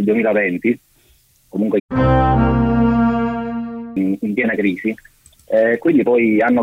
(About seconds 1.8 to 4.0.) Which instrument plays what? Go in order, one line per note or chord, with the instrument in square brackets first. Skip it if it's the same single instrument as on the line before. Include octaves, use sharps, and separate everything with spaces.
[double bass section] C2 C3 C4
A#3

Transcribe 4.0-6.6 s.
in, in piena crisi, eh, quindi poi anno